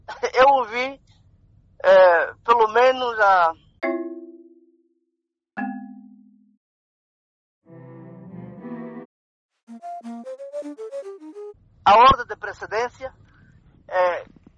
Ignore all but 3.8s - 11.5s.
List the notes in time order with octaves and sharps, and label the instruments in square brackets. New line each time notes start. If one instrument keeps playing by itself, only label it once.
[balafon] C4 E4 F4 C#5 E5
G#3 B3 C4
[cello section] C3 E3 F#3
D2 B2 F3 G3
E3 A#3 B3 E4 F#4 G4
[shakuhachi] A#3
F5
A#3
C5
C#5
D5
D4
A4
C#5
G4
D#4
G#4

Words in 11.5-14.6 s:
a ordem de precedência, é,